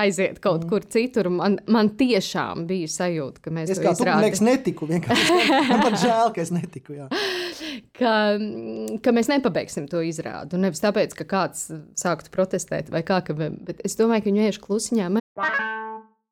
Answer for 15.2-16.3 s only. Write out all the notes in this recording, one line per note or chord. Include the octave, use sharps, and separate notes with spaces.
G3
D#4
A3
C#5
A3